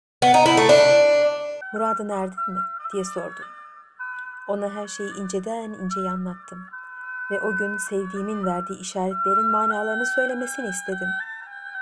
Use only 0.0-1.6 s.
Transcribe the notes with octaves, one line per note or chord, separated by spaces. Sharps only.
B3
D#4
E4
A3
D4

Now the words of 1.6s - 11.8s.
Muradına erdin mi? diye sordu. Ona her şeyi inceden inceye anlattım ve o gün sevdiğimin verdiği işaretlerin manalarını söylemesini istedim.